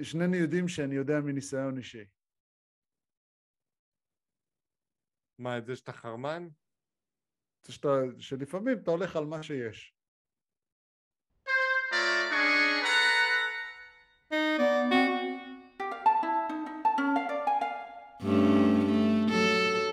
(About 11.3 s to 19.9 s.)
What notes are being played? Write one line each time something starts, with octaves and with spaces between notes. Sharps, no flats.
C5
A3 F4 C#5 D5 E5 A#5
C#4 D4 G#4 D#5 G#5 C#6
A4 B4 F#5 A#5
D#4
B3 D5
C4 F#4
G4
F5
A5
E4
D#4
D#4
A5
C#4
F5
D5
G#5
F5
G2 A3 C#4
A3
F#3 A4